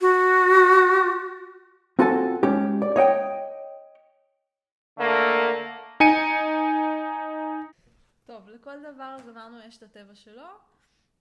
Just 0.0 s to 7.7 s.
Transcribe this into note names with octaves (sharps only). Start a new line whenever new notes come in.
F#4
C4 F4 F#4 A4 G#5 A5
G#3 C#4 G4
D5
C#5 D#5 F#5 G5
D3 A3 A#3
D#4 G#5 C#7 D#7